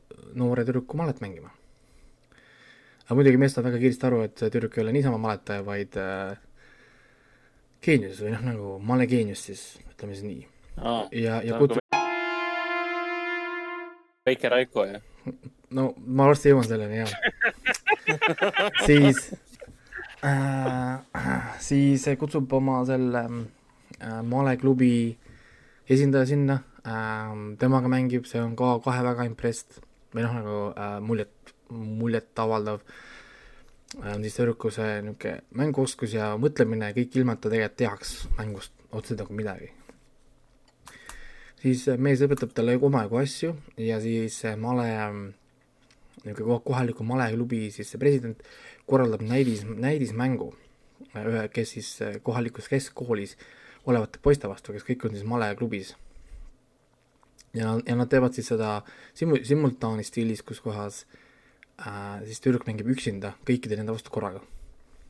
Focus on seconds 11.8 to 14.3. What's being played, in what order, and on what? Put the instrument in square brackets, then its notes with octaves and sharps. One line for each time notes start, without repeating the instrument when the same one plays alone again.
[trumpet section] E4 F4 [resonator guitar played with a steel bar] G#5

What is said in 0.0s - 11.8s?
noore tüdruku malet mängima aga muidugi mees saab väga kiiresti aru, et see tüdruk ei ole niisama maletaja, vaid äh, geenius või noh, nagu malegeenius siis, ütleme siis nii. ja, ja nagu kutsub...